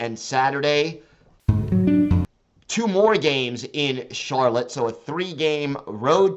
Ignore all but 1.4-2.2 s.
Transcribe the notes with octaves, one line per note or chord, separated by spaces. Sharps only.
G#2
D2
F#3
D4
F2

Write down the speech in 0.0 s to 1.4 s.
and Saturday